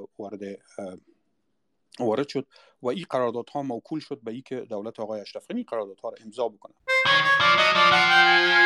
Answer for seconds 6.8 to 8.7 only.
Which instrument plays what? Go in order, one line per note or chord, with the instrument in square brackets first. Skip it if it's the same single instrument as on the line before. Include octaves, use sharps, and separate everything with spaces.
[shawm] C5
[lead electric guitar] D#3 [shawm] C#5
[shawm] C#5
[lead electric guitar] F3 [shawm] D5
[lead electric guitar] F#3 [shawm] D#5
[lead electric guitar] F3 [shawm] D5
[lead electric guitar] F3 [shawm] F#5
[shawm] G5
G#5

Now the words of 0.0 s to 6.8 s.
وارد وارد شد و این قراردادها موکول شد به اینکه دولت آقای اشرف غنی قراردادها را امضا بکنه.